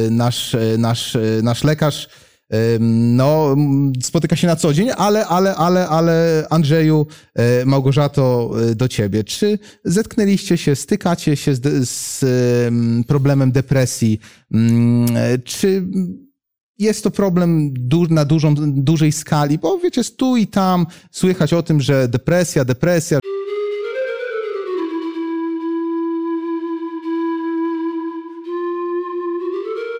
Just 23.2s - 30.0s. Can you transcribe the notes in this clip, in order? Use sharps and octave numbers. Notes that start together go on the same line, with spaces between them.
G4
G#4
G#4
A#4
C5
A#4
B4
A4
G#4
G4
F#4
E4
E4
E4
E4
E4
E4
F4
F#4
G4
A4
A#4